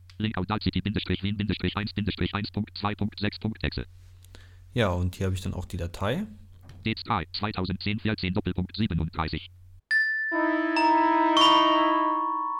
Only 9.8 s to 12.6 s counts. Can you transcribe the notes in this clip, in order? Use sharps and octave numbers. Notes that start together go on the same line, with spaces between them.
A6
D#4 E4
A#5
B5 C#6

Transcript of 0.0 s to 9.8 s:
Link Audacity, Bindestrich, Wien, Bindestrich, 1, Bindestrich, 1.2.6. Ja, und hier habe ich dann auch die Datei. D3, 2010, 14, Doppelpunkt 37.